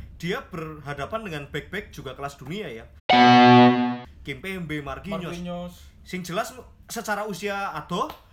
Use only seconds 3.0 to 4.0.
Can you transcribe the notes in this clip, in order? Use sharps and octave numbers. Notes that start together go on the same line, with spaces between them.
B2 F#5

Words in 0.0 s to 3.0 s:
dia berhadapan dengan back-back juga kelas dunia ya.